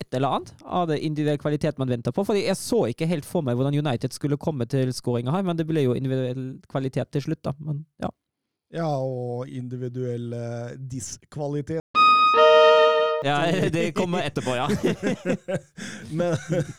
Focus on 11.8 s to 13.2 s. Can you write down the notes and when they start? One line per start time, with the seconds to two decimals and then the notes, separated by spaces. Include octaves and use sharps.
11.95 D#6
12.35 A#4 D#5